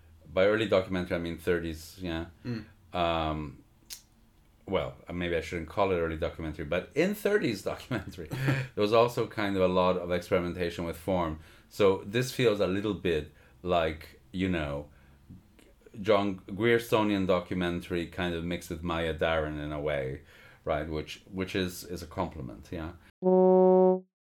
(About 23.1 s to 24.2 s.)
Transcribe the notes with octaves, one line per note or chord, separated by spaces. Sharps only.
F#3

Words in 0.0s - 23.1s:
by early documentary, I mean 30s, yeah. Um, well, maybe I shouldn't call it early documentary, but in 30s documentary, there was also kind of a lot of experimentation with form. So this feels a little bit like, you know, John Griersonian documentary kind of mixed with Maya Deren in a way, right? Which which is is a compliment, yeah.